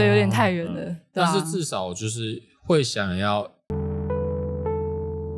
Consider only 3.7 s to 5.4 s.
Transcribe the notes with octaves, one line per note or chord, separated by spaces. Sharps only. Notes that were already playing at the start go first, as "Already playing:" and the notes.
Already playing: E2 D3 G3 A4
B4
A4